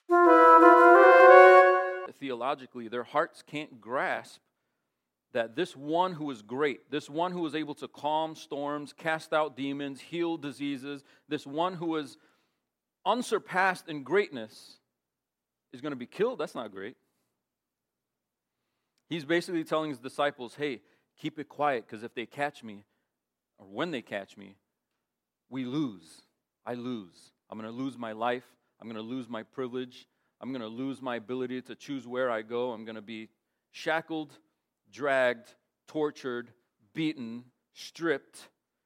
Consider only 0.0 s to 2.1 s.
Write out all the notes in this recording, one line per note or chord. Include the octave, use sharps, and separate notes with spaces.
F4
E4 B4
F4 B4
F4
G4 C5
F#4
F4
F#4
C#5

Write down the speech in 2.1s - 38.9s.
it theologically, their hearts can't grasp that this one who is great, this one who is able to calm storms, cast out demons, heal diseases, this one who is unsurpassed in greatness is going to be killed, that's not great. He's basically telling his disciples, hey, keep it quiet because if they catch me, or when they catch me, we lose. I lose. I'm going to lose my life. I'm going to lose my privilege. I'm going to lose my ability to choose where I go. I'm going to be shackled dragged, tortured, beaten, stripped,